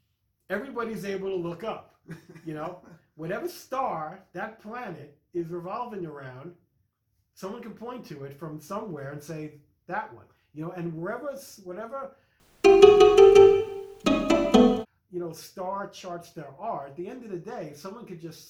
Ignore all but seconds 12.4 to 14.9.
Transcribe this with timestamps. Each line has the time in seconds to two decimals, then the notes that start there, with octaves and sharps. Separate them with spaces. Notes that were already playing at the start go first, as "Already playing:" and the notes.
12.65 F4 G4
12.82 F#4 G#4
13.00 F#4 G#4
13.18 G4 A4
13.36 G4 A4
14.07 C#4 D#4
14.30 D4 E4
14.54 A3 B3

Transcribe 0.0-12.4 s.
everybody's able to look up. You know, whatever star that planet is revolving around, someone can point to it from somewhere and say that one. You know, and wherever, whatever,